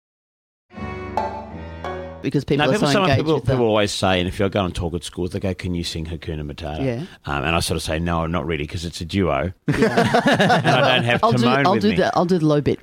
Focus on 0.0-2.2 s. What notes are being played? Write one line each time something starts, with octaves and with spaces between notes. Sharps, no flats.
D2 G2 F#4
G3 A3 E5 A5
E2 D#4
F#4 C#5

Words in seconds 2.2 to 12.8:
because people No, are people, so engaged people, with people always say, and if you go and talk at schools, they go, "Can you sing Hakuna Matata?" Yeah. Um, and I sort of say, "No, I'm not really, because it's a duo, and I don't have I'll do, I'll with do me." the, I'll do the low bit.